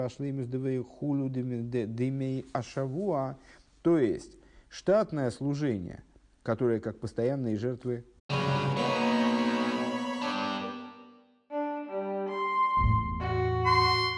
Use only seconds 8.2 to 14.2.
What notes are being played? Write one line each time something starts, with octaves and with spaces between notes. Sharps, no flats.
C#3 F#3 G3 B4
F#3 A#3 B3 D#4 C#5 B5
D4 G4
D4
G3
C6
E2 A2
F#4
C6